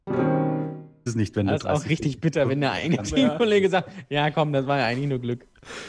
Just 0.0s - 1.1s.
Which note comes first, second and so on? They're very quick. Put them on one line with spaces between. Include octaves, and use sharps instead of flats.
G3 B2 C#4 C4 D#3